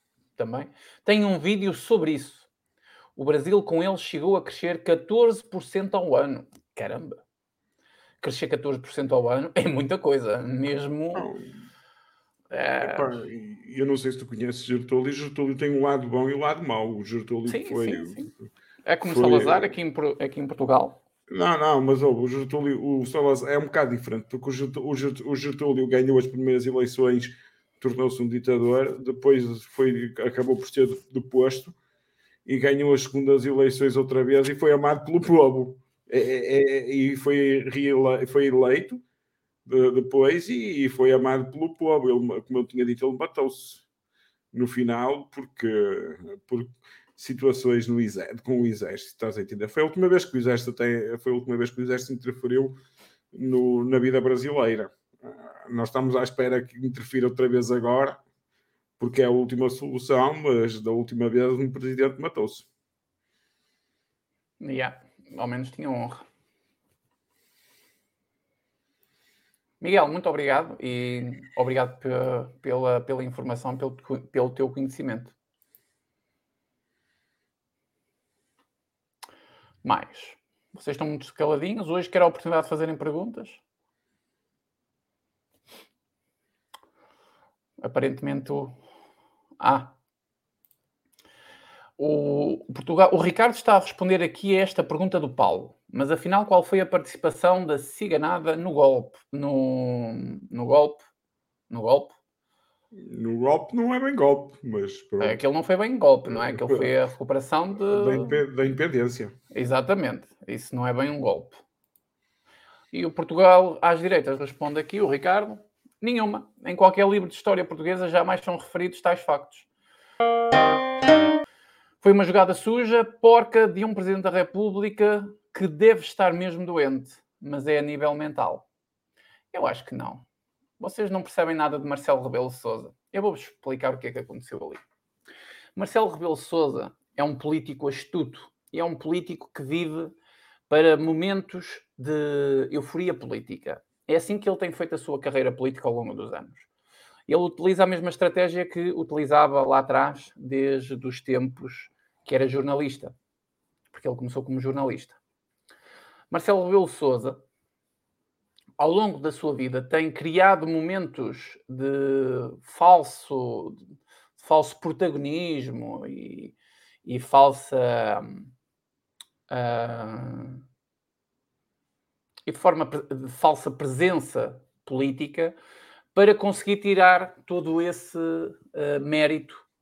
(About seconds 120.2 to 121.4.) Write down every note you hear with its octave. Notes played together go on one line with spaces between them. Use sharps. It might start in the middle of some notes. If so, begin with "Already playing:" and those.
Already playing: A#3
F2 D#3 G3 C4
C4
G2 G3 D#4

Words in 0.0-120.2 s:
também tem um vídeo sobre isso. O Brasil com ele chegou a crescer 14% ao ano. Caramba! Crescer 14% ao ano é muita coisa. Mesmo. É, epá, eu não sei se tu conheces Gertúlio. Gertúlio tem um lado bom e um lado mau. O Gertúlio Sim, foi. sim, sim. é como foi- Salazar aqui em, aqui em Portugal. Não, não, mas ouve, o Getúlio, o Salazar é um bocado diferente, porque o Getúlio, ganhou as primeiras eleições, tornou-se um ditador, depois foi, acabou por ser deposto e ganhou as segundas eleições outra vez e foi amado pelo povo. É- é- é- e foi, foi eleito de- depois e, e foi amado pelo povo. Ele, como eu tinha dito, ele matou-se no final porque, por situações no exército, com o exército, estás a entender? Foi a última vez que o exército até, foi a última vez que o exército interferiu no- na vida brasileira. Ah, Nós estamos à espera que interfira outra vez agora, porque é a última solução, mas da última vez um presidente matou-se. Yeah, ao menos tinha honra. Miguel, muito obrigado e obrigado pe- pela, pela informação, pelo, pelo teu conhecimento. Mais. Vocês estão muito caladinhos. Hoje quero a oportunidade de fazerem perguntas. Aparentemente o. Ah. O, Portugal, o Ricardo está a responder aqui a esta pergunta do Paulo. Mas afinal, qual foi a participação da ciganada no golpe? No, no golpe? No golpe? No golpe não é bem golpe, mas pronto, É, aquele não foi bem golpe, não é? Aquele foi a recuperação da, de. inpe- da independência. Exatamente. Isso não é bem um golpe. E o Portugal às direitas responde aqui, o Ricardo, nenhuma. Em qualquer livro de história portuguesa jamais são referidos tais factos.